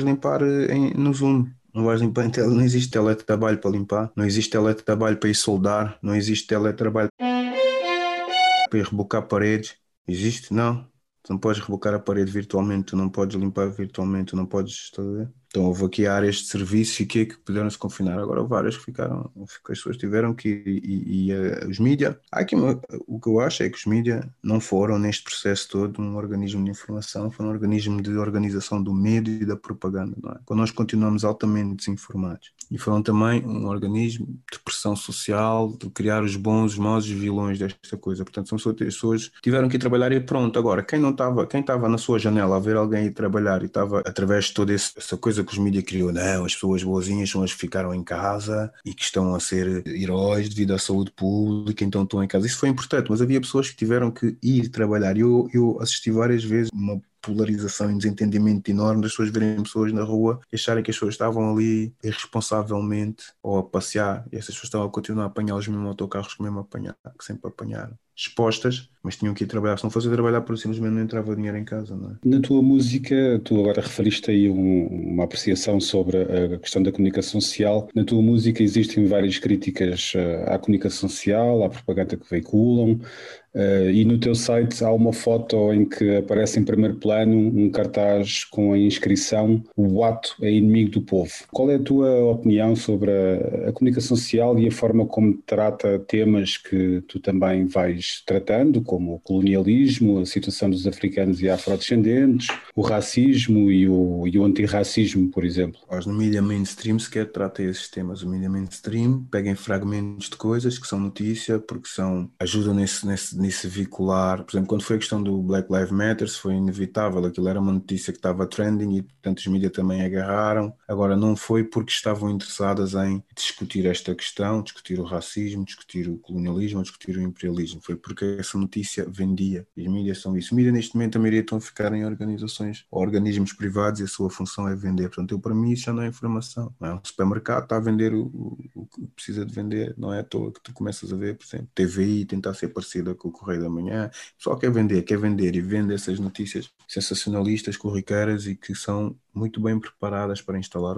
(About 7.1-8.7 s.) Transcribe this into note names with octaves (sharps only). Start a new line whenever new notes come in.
B3
C5
F4
F#5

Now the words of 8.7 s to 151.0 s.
para ir rebocar paredes. Existe? Não. Tu não podes rebocar a parede virtualmente, tu não podes limpar virtualmente, tu não podes. Estás a ver? Então houve aqui áreas de serviço e que, é que puderam se confinar. Agora várias que ficaram, que as pessoas tiveram que e, e, e uh, os mídias. Aqui o que eu acho é que os mídias não foram neste processo todo um organismo de informação, foram um organismo de organização do medo e da propaganda. Não é? Quando nós continuamos altamente desinformados e foram também um organismo de pressão social, de criar os bons, os maus os vilões desta coisa. Portanto, são pessoas que tiveram que ir trabalhar e pronto. Agora, quem não estava, quem estava na sua janela a ver alguém ir trabalhar e estava através de toda essa coisa que os mídias criou, não, as pessoas boazinhas são as que ficaram em casa e que estão a ser heróis devido à saúde pública, então estão em casa. Isso foi importante, mas havia pessoas que tiveram que ir trabalhar. Eu, eu assisti várias vezes uma polarização e desentendimento enorme das pessoas verem pessoas na rua e acharem que as pessoas estavam ali irresponsavelmente ou a passear e essas pessoas estavam a continuar a apanhar os mesmos autocarros que mesmo apanhar, que sempre apanharam expostas, mas tinham que ir trabalhar. Se não fosse trabalhar, por simplesmente não entrava dinheiro em casa. Não é? Na tua música, tu agora referiste aí um, uma apreciação sobre a questão da comunicação social. Na tua música existem várias críticas eh, à comunicação social, à propaganda que veiculam, Uh, e no teu site há uma foto em que aparece em primeiro plano um cartaz com a inscrição O ato é inimigo do povo. Qual é a tua opinião sobre a, a comunicação social e a forma como trata temas que tu também vais tratando, como o colonialismo, a situação dos africanos e afrodescendentes, o racismo e o, e o antirracismo, por exemplo. Nós no mídia mainstream sequer trata esses temas. O mídia mainstream pega fragmentos de coisas que são notícia, porque são, ajudam nesse, nesse, nesse veicular. Por exemplo, quando foi a questão do Black Lives Matter, foi inevitável, aquilo era uma notícia que estava trending e, portanto, os mídias também agarraram. Agora, não foi porque estavam interessadas em discutir esta questão, discutir o racismo, discutir o colonialismo, discutir o imperialismo. Foi porque essa notícia vendia. Os mídias são isso. Os mídias, neste momento, a maioria estão a ficar em organizações ou organismos privados e a sua função é vender. Portanto, eu, para mim, isso já não é informação. Não é? Um supermercado está a vender o, o, que precisa de vender. Não é à toa que tu começas a ver, por exemplo, TVI tentar ser parecida com o Correio da Manhã. O pessoal quer vender, quer vender e vende essas notícias sensacionalistas, corriqueiras e que são muito bem preparadas para instalar